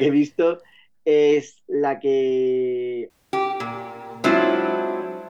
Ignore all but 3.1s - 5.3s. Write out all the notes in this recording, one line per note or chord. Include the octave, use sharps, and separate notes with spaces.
G4
A#2
F#3 G#3 C4 D4 E4 F4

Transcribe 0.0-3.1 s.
que he visto es la que